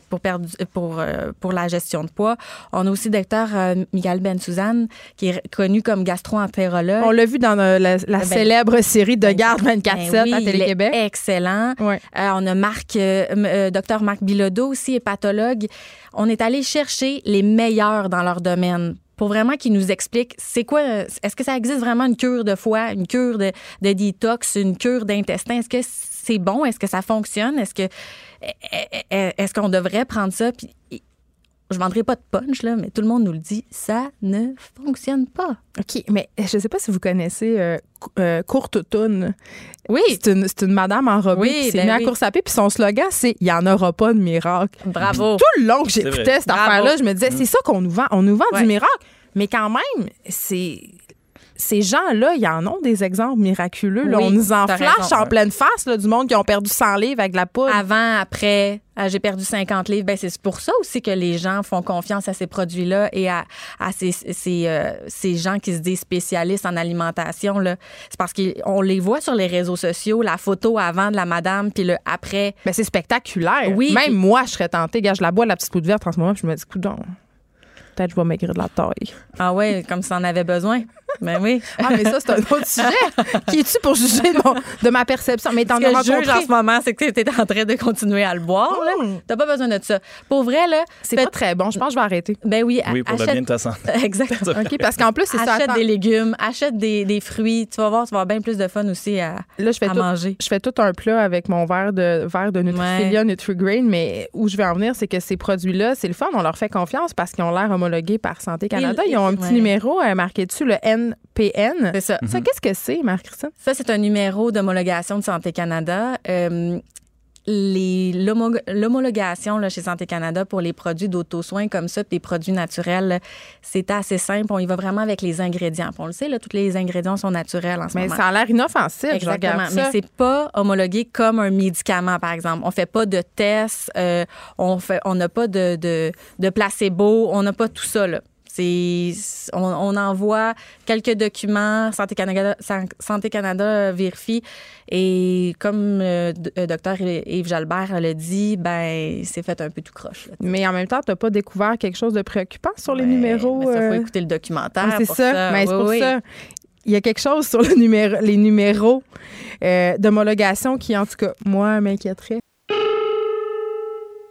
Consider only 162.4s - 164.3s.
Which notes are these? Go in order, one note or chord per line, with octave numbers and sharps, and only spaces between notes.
G#4 A4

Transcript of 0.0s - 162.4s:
pour, perdre, pour, pour la gestion de poids. On a aussi le docteur Miguel Ben Suzanne, qui est connu comme gastro-entérologue. On l'a vu dans la, ben, célèbre série de ben, Garde 24-7 ben à Télé-Québec. Excellent. on a Marc, docteur Marc Bilodeau aussi hépatologue. On est allé chercher les meilleurs dans leur domaine pour vraiment qu'ils nous expliquent c'est quoi, est-ce que ça existe vraiment une cure de foie, une cure de, de détox, une cure d'intestin? Est-ce que c'est bon? Est-ce que ça fonctionne? Est-ce qu'on devrait prendre ça? Puis je vendrai pas de punch, là, mais tout le monde nous le dit, ça ne fonctionne pas. OK, mais je ne sais pas si vous connaissez euh, euh Courte Oui. C'est une, une, madame enrobée oui, qui s'est ben à course à pied, puis son slogan, c'est «Il n'y en aura pas de miracle». Bravo. tout le long que j'écoutais cette affaire-là, je me disais, mm. c'est ça qu'on nous vend. On nous vend du miracle, mais quand même, c'est ces gens-là, ils en ont des exemples miraculeux. on nous en flash en pleine face du monde qui ont perdu 100 livres avec la poudre. Avant, après, ah, j'ai perdu 50 livres. Ben, c'est pour ça aussi que les gens font confiance à ces produits-là et à, ces, ces, euh, ces, gens qui se disent spécialistes en alimentation. C'est parce qu'on les voit sur les réseaux sociaux, la photo avant de la madame, puis le après. Ben, c'est spectaculaire. Oui. Même moi, je serais tentée. Gars, je la bois, la petite poudre verte en ce moment, puis je me dis, coudon, peut-être je vais maigrir de la taille. Ah ouais, comme si on avait besoin. Ben oui. Ah, mais ça, c'est un autre sujet. Qui es-tu pour juger de, ma perception? Mais t'en as rencontré. Ce que je juge en ce moment, c'est que tu étais en train de continuer à le boire. Tu mmh. T'as pas besoin de ça. Pour vrai, là. C'est pas très bon. Je pense que je vais arrêter. Ben oui. Oui, pour le bien de ta santé. Exactement. OK, parce qu'en plus, c'est ça. Achète des légumes, achète des, des, fruits. Tu vas voir, tu vas avoir bien plus de fun aussi à, là, je fais à manger. Je fais tout un plat avec mon verre de, verre de Nutrifilia, NutriGrain, mais où je vais en venir, c'est que ces produits-là, c'est le fun. On leur fait confiance parce qu'ils ont l'air homologués par Santé Canada. Ils ont un petit numéro euh, marqué dessus, le C'est ça. Ça, mhm. qu'est-ce que c'est, Marc-Christine? Ça, c'est un numéro d'homologation de Santé Canada. Euh, l'homologation chez Santé Canada pour les produits d'auto-soins comme ça, des produits naturels, c'est assez simple. On y va vraiment avec les ingrédients. on le sait, là, tous les ingrédients sont naturels en ce mais moment. Mais ça a l'air inoffensif. Exactement. Mais c'est pas homologué comme un médicament, par exemple. On fait pas de tests, euh, on fait, on n'a pas de, de, de placebo, on n'a pas tout ça. Là on, envoie quelques documents, Santé Canada, Santé Canada vérifie. Et comme le euh, euh, docteur Yves Jalbert l'a dit, ben c'est fait un peu tout croche. mais en même temps, tu n'as pas découvert quelque chose de préoccupant sur les numéros. Il faut euh? écouter le documentaire. c'est ça. Mais c'est pour ça il y a quelque chose sur le numéro, les numéros d'homologation qui, en tout cas, moi, m'inquiéterait.